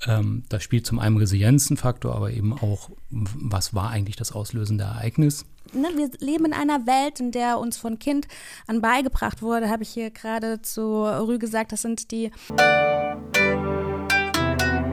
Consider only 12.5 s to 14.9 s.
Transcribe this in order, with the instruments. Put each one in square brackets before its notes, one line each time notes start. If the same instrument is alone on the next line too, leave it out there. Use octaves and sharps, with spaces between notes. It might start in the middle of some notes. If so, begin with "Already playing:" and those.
Already playing: [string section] E2 D3 A3
[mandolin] D5 F#5
[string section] E2 D3 G3 [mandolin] B4 D5
[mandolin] G4
[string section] E2 C3 E3 [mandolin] E4
[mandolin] F#4